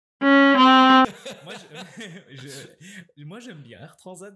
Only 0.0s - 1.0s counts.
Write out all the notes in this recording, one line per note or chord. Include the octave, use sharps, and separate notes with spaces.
C#4
C4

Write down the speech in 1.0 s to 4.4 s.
moi, je... moi, j'aime bien Air Transat.